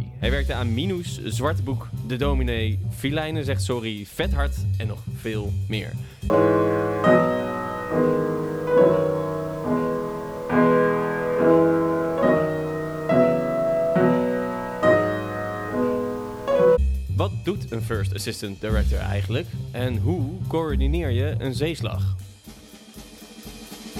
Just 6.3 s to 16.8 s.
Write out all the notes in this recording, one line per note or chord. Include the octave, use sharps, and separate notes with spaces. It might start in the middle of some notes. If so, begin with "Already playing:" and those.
Already playing: G#2 E3 G#3 C#5
B2 F#3 D#5
E2 D#3 G#3
B4
F#2 D#3 F#3 C#5
E2 B2 G#3
E2 B2 G#3
F#2 E3 G#3
C#5
F#2 D#3 F#3 D#5
E2 C#3 F#3 E5
B2 F#3
G#2 F#3 D#5
B2 G#3
C#5
F#3 B4